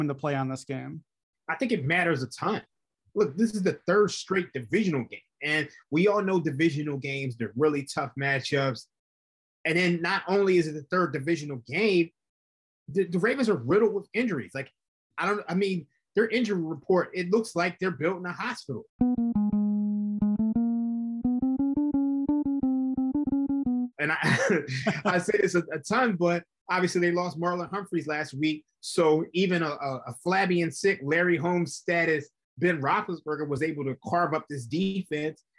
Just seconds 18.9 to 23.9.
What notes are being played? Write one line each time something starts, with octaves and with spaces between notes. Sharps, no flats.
B3
A#3
G#3
G#3
G#3
A3
A#3
B3
C4
C#4
D4
C#4
D4
C#4
C4
C4
D4
C4
C#4
C#4
B3